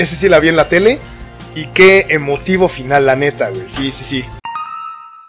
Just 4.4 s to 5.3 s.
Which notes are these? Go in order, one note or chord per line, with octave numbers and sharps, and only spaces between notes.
A#5
D#6
E6